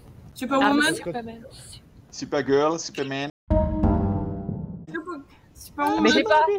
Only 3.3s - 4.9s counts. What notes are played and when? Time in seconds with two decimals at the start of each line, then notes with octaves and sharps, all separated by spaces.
3.50 G#3 D#4
3.83 G2 G#3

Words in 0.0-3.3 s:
Superwoman, mal. Supergirl, Superman.